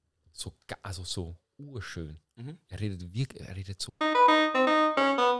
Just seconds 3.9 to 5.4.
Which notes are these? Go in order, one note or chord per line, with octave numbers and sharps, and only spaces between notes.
D#4
B4
D#4
C4
D#4
C#4
B3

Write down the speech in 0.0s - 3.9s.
so, also so urschön. Er redet wirklich, er redet so.